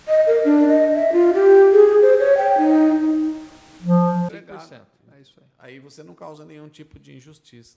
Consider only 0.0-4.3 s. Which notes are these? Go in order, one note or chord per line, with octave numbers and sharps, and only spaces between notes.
D#5
A#4
D4
D#5
E5
F4
G4
G#4
C5
C#5
G5
D#4
F3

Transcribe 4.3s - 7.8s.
agregado. É isso aí. Aí você não causa nenhum tipo de injustiça.